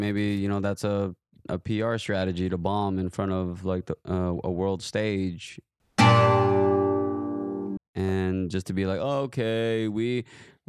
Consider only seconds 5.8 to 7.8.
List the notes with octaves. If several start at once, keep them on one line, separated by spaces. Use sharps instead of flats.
G2 A#2 D4